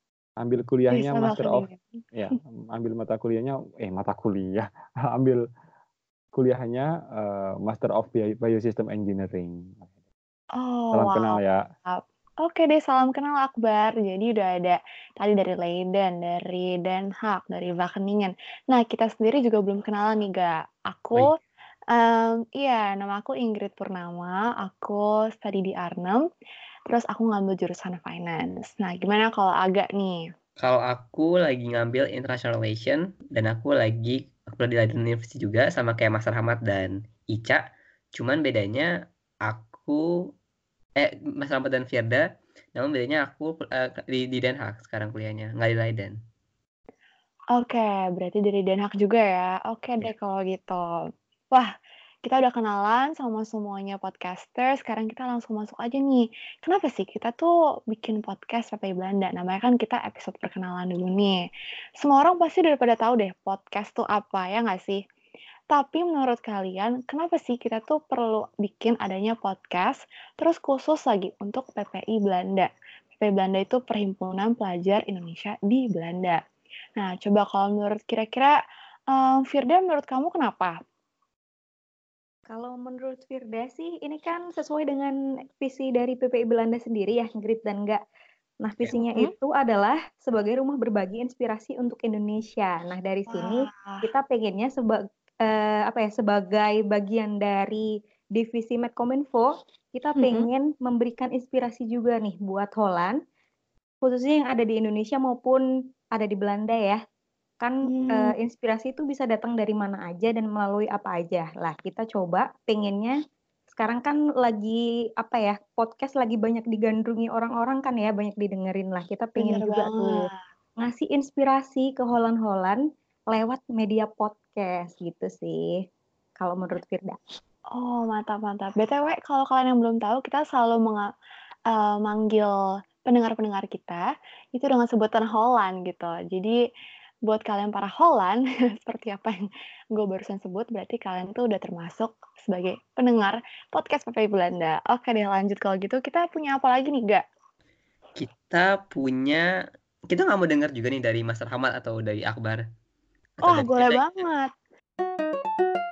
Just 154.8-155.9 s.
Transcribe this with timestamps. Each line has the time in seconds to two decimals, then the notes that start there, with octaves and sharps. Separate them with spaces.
154.99 F#4
155.19 D#4
155.33 C#5
155.45 A5
155.58 F#4
155.75 F5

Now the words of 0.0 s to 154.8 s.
Ambil kuliahnya Desa Master of ya, ambil mata kuliahnya eh mata kuliah, ambil kuliahnya uh, Master of Biosystem Engineering. Oh, salam wow. kenal ya. Oke deh, salam kenal Akbar. Jadi udah ada tadi dari Leiden, dari Den Haag, dari Wageningen. Nah, kita sendiri juga belum kenalan nih, Ga. Aku, um, iya, nama aku Ingrid Purnama. Aku study di Arnhem. Terus aku ngambil jurusan finance. Nah, gimana kalau agak nih? Kalau aku lagi ngambil international relation dan aku lagi aku di Leiden University juga sama kayak Mas Rahmat dan Ica. Cuman bedanya aku eh Mas Rahmat dan Firda, namun bedanya aku uh, di, di Den Haag sekarang kuliahnya, nggak di Leiden. Oke, berarti dari Den Haag juga ya. Oke deh kalau gitu. Wah, kita udah kenalan sama semuanya podcaster, sekarang kita langsung masuk aja nih. Kenapa sih kita tuh bikin podcast PPI Belanda? Namanya kan kita episode perkenalan dulu nih. Semua orang pasti udah pada tahu deh podcast tuh apa, ya nggak sih? Tapi menurut kalian, kenapa sih kita tuh perlu bikin adanya podcast, terus khusus lagi untuk PPI Belanda? PPI Belanda itu Perhimpunan Pelajar Indonesia di Belanda. Nah, coba kalau menurut kira-kira, um, Firda menurut kamu kenapa kalau menurut Firda sih, ini kan sesuai dengan visi dari PPI Belanda sendiri ya, Grit dan enggak. Nah, visinya ya. itu adalah sebagai rumah berbagi inspirasi untuk Indonesia. Nah, dari sini Wah. kita pengennya seba uh, apa ya, sebagai bagian dari divisi Medcominfo, kita pengen -hmm. memberikan inspirasi juga nih buat Holland, khususnya yang ada di Indonesia maupun ada di Belanda ya. Kan, hmm. uh, inspirasi itu bisa datang dari mana aja dan melalui apa aja. Lah, kita coba pengennya sekarang kan lagi, apa ya, podcast lagi banyak digandrungi orang-orang kan ya, banyak didengerin lah. Kita pengen Bener juga banget. tuh ngasih inspirasi ke Holland-Holland lewat media podcast gitu sih, kalau menurut Firda. Oh, mantap mantap. BTW kalau kalian yang belum tahu, kita selalu menga uh, manggil pendengar-pendengar kita itu dengan sebutan Holland gitu. Jadi buat kalian para Holland, seperti apa yang gue barusan sebut, berarti kalian tuh udah termasuk sebagai pendengar podcast PPI Belanda. Oke deh lanjut kalau gitu, kita punya apa lagi nih, Gak? Kita punya, kita nggak mau dengar juga nih dari Mas Rahmat atau dari Akbar? Oh, boleh banget.